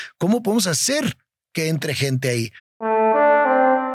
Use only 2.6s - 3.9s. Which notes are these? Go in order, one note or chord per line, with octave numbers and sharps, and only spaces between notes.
A3
D4
C4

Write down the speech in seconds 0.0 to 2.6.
¿Cómo podemos hacer que entre gente ahí?